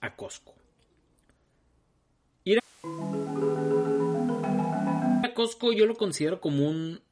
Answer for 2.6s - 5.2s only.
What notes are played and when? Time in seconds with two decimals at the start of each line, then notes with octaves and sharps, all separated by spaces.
2.84 D#3 E4
2.98 G3 C#4
3.13 D#3 G#4
3.27 A#3 C#4
3.36 G4
3.41 D#3 G#4
3.56 A#3 C#4
3.71 E3 G#4
3.85 A#3 C#4 G#4
4.00 E3
4.14 G#3 B3
4.29 D#3 A#4
4.43 G3 B3 G5
4.59 E3 G#5
4.72 G3 A#3 C#4
4.87 E3 G5
5.02 G3 B3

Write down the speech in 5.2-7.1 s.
a Costco yo lo considero como un,